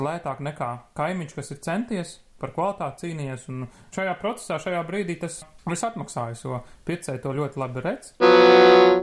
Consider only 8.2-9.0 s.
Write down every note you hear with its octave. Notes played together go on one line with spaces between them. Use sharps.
F3 F#3 B3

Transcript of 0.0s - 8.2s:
lētāk nekā kaimiņš, kas ir centies, par kvalitāti cīnījies, un šajā procesā, šajā brīdī tas viss atmaksājas, jo pircēji to ļoti labi redz.